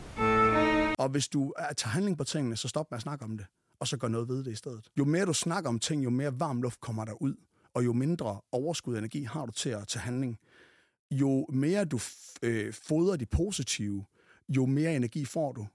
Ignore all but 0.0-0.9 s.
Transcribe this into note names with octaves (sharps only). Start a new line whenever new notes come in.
A2 A4
D#4